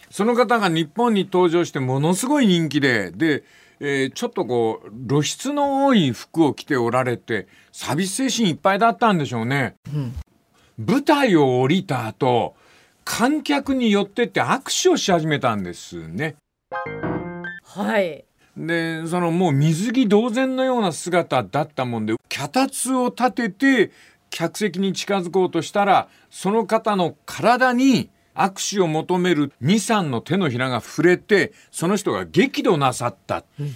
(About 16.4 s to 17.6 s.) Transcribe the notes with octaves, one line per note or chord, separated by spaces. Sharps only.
C5 F5 G#5 C6 D#6 G6
G#1 A#4 C7
B1 G2 E3 D#4 F#4 G6
F3
G6 A6